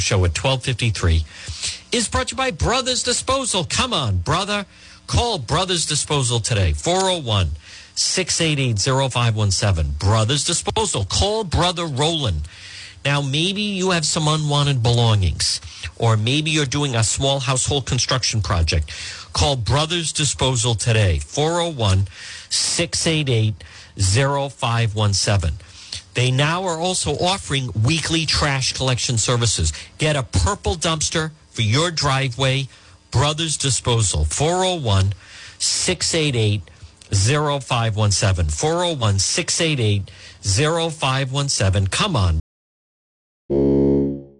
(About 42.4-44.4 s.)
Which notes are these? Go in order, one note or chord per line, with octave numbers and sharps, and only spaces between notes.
C#2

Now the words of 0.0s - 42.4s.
show at 1253 is brought to you by Brothers Disposal. Come on, brother. Call Brothers Disposal today, 401 688 0517. Brothers Disposal. Call Brother Roland. Now, maybe you have some unwanted belongings, or maybe you're doing a small household construction project. Call Brothers Disposal today, 401 688 0517. They now are also offering weekly trash collection services. Get a purple dumpster for your driveway. Brothers Disposal, 401 688 0517. 401 688 0517. Come on,